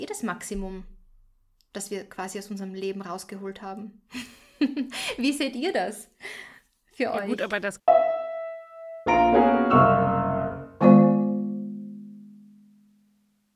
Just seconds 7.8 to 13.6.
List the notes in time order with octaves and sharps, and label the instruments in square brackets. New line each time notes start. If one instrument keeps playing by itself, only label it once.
[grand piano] E5
A#1 F4 A#5 D7
A#3 B3 C#4 F#4 G#4 A#4
F#1 C2 F5 C#6 E6 F6
[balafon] D#3 G#3 B3 F4 C5 D5